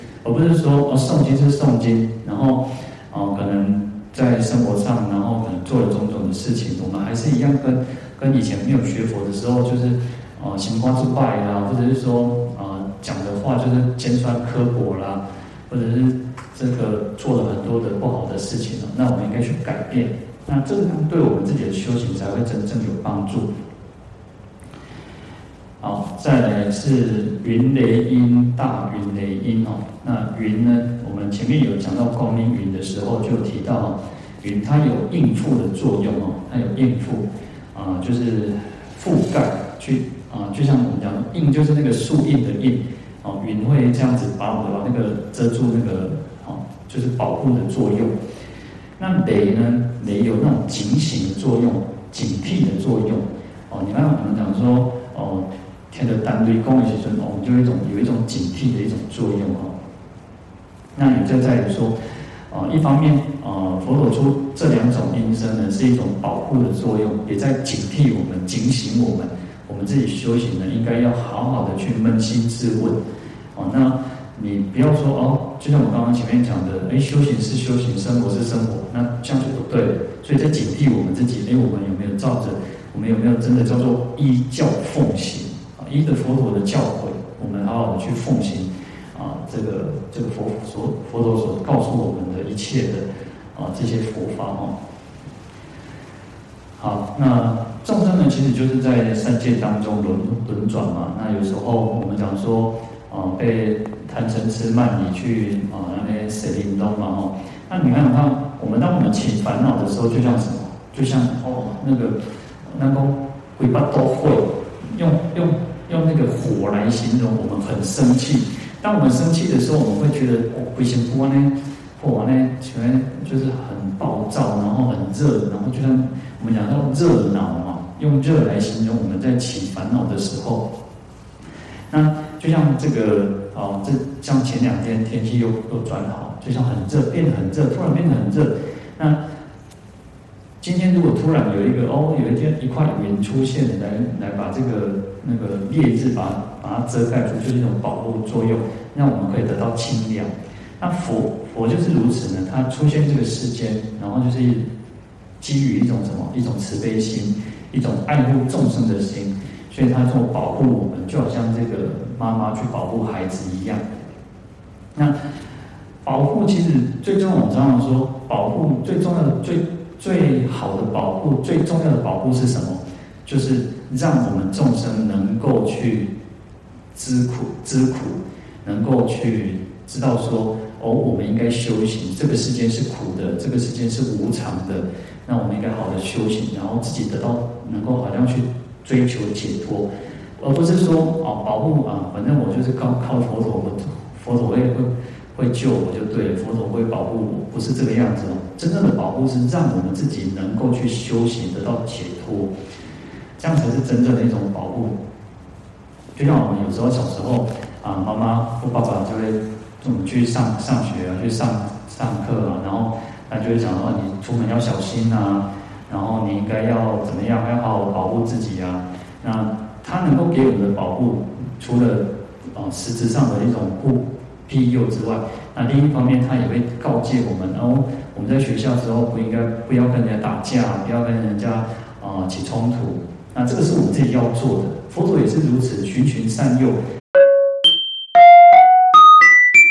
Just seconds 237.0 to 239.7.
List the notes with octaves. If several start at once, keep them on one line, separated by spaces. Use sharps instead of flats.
C#5
G7
F5
F#5
D#6
B6
D7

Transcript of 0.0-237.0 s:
而不是说哦诵经是诵经，然后哦可能在生活上，然后可能做了种种的事情，我们还是一样跟跟以前没有学佛的时候，就是哦情花之拜啊，或者是说啊讲的话就是尖酸刻薄啦，或者是这个做了很多的不好的事情了，那我们应该去改变，那这个对我们自己的修行才会真正有帮助。好，再来是云雷音，大云雷音哦。那云呢？我们前面有讲到光明云的时候，就提到云它有应付的作用哦，它有应付啊，就是覆盖去啊，就像我们讲印，就是那个树印的印哦。云会这样子把我们把那个遮住那个哦，就是保护的作用。那雷呢？雷有那种警醒的作用、警惕的作用哦。你看我们讲说哦。天的单对公的时阵，我们就有一种有一种警惕的一种作用啊。那也就在于说，啊，一方面啊，佛陀出这两种音声呢，是一种保护的作用，也在警惕我们、警醒我们，我们自己修行呢，应该要好好的去扪心自问。哦，那你不要说哦，就像我刚刚前面讲的，哎，修行是修行，生活是生活，那这样就不对了。所以在警惕我们自己，哎，我们有没有照着？我们有没有真的叫做依教奉行啊？依着佛陀的教诲，我们好好的去奉行啊，这个这个佛所佛陀所告诉我们的一切的啊这些佛法哦。好，那众生呢，其实就是在三界当中轮轮转嘛。那有时候我们讲说啊，被贪嗔痴慢疑去啊那边谁领导嘛哦。那你看，你看，我们当我们起烦恼的时候，就像什么？就像哦那个那个尾巴都会用用。用那个火来形容，我们很生气。当我们生气的时候，我们会觉得哦，为什么呢？火呢，全就是很暴躁，然后很热，然后就像我们讲到热恼嘛，用热来形容我们在起烦恼的时候。那就像这个哦，这像前两天天气又又转好，就像很热，变得很热，突然变得很热。那今天如果突然有一个哦，有一天一块云出现来来把这个那个烈日把把它遮盖住，就是一种保护作用，让我们可以得到清凉。那佛佛就是如此呢，它出现这个世间，然后就是基于一种什么？一种慈悲心，一种爱护众生的心，所以他说保护我们，就好像这个妈妈去保护孩子一样。那保护其实最重要，我常常说，保护最重要的最。最好的保护，最重要的保护是什么？就是让我们众生能够去知苦、知苦，能够去知道说，哦，我们应该修行。这个世间是苦的，这个世间是无常的，那我们应该好的修行，然后自己得到能够好像去追求解脱，而不是说哦，保护啊，反正我就是靠靠佛陀，我佛陀会会。会救我就对了，佛陀会保护我，不是这个样子哦。真正的保护是让我们自己能够去修行，得到解脱，这样才是真正的一种保护。就像我们有时候小时候啊，妈妈或爸爸就会我们去上上学啊，去上上课啊，然后他就会讲说，你出门要小心啊，然后你应该要怎么样，要好好保护自己啊。那他能够给我们的保护，除了啊实质上的一种护。庇佑之外，那另一方面，他也会告诫我们：哦，我们在学校的时候不应该不要跟人家打架，不要跟人家啊、起冲突。那这个是我们自己要做的。佛陀也是如此，循循善诱。